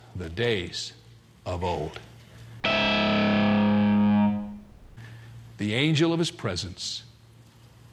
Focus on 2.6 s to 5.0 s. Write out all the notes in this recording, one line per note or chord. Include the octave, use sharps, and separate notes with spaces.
G#2 E5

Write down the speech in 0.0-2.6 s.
the days of old